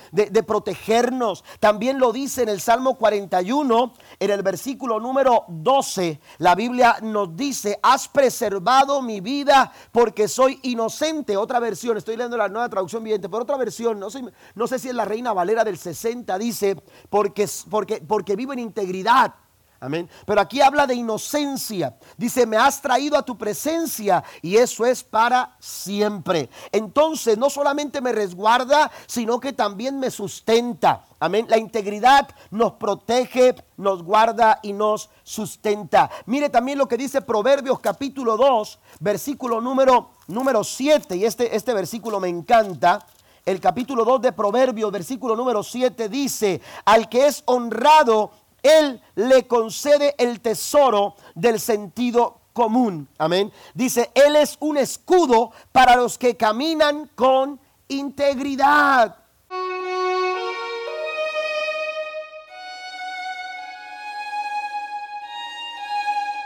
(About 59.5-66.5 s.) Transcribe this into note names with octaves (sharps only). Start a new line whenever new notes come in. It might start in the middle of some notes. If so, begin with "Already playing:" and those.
Already playing: F#4
F#4
A#4
D#5
F#5
G#5
A#5
G#5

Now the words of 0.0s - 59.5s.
de, protegernos. También lo dice en el Salmo 41, en el versículo número 12. La Biblia nos dice, has preservado mi vida porque soy inocente. Otra versión, estoy leyendo la nueva traducción viviente, pero otra versión, no sé, no sé si es la Reina Valera del 60, dice, porque, porque, porque vivo en integridad. Amén. Pero aquí habla de inocencia. Dice, me has traído a tu presencia y eso es para siempre. Entonces, no solamente me resguarda, sino que también me sustenta. Amén. La integridad nos protege, nos guarda y nos sustenta. Mire también lo que dice Proverbios capítulo 2, versículo número, número 7. Y este, este versículo me encanta. El capítulo 2 de Proverbios, versículo número 7 dice, al que es honrado él le concede el tesoro del sentido común. Amén. Dice, Él es un escudo para los que caminan con integridad.